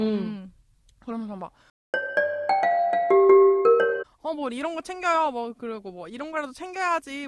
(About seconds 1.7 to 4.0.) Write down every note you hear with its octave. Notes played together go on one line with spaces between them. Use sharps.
C#5
D5
G5
F5
F5
G4
G4
A#4
C#5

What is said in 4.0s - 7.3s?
어, 뭐, 이런 거 챙겨요. 뭐, 그리고 뭐, 이런 거라도 챙겨야지.